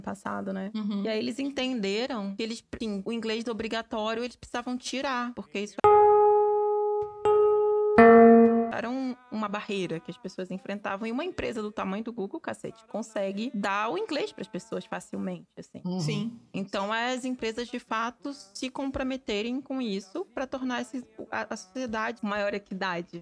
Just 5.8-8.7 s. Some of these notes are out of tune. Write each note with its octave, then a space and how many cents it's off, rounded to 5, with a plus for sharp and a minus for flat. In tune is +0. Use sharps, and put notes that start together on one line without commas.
G#4 +10
G#4 +20
A#3 -20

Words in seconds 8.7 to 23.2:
era um, uma barreira que as pessoas enfrentavam. E uma empresa do tamanho do Google, cacete, consegue dar o inglês para as pessoas facilmente, assim. Uhum. Sim. Então as empresas de fato se comprometerem com isso para tornar esse, a, a sociedade com maior equidade.